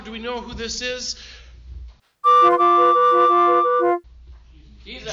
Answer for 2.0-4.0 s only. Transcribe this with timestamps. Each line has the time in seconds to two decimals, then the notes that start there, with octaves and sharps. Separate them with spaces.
2.24 B4 D6
2.41 F4
2.51 C6
2.59 F4 D6
2.76 B4
2.94 B4
3.10 F4
3.28 F4
3.45 B4
3.63 B4
3.80 F4